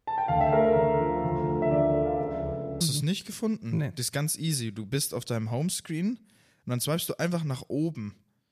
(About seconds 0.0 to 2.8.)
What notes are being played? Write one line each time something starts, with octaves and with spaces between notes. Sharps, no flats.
A5
G5
D2 F5
E5
A3 A#4
A#4
D3
F3
D2
D2
E5
D3 D5
F3 E5
F5
C#2 E5
C#2